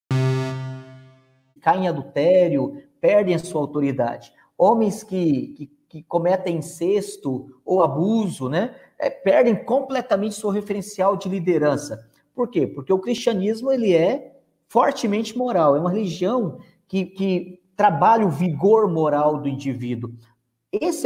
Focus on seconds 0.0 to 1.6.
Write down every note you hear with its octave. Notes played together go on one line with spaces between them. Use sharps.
C3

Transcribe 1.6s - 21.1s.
caem em adultério perdem a sua autoridade. Homens que, que, que cometem incesto ou abuso, né? É, perdem completamente seu referencial de liderança. Por quê? Porque o cristianismo ele é fortemente moral, é uma religião que, que trabalha o vigor moral do indivíduo. Esse